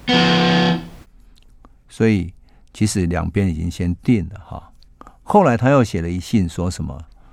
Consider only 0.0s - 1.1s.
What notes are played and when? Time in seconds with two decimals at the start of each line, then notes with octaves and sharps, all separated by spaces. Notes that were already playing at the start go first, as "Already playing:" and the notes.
0.09 F3 B3